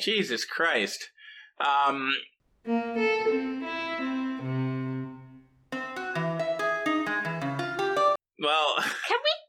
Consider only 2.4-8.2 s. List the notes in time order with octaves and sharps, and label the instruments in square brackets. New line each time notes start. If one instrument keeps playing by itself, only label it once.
[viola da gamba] A#3
A4
C4
E4
C4
C3
[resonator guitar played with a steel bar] C4
F#4
E3
E5
G#4
D#4
G#3
E3
C#3
F4
G4
D5